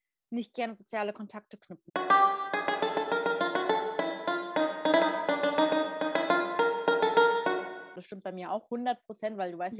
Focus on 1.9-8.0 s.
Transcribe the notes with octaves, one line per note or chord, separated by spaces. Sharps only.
F#4
G4
G#4
G#4
A4
A4
A#4
A#4
F4
F#4
A4
E4
F4
D#4
D#4
E4
D#4
D4
D4
D#4
D#4
D#4
E4
F4
A#4
A#4
A4
A#4
F#4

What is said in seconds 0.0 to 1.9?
nicht gerne soziale Kontakte knüpfen.